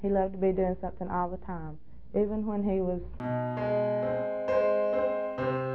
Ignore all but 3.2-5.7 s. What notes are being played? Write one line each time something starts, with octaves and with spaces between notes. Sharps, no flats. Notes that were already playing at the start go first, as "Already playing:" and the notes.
Already playing: B2 D#4
G#3
C4
G#3 C5
C4 C5
C3 C5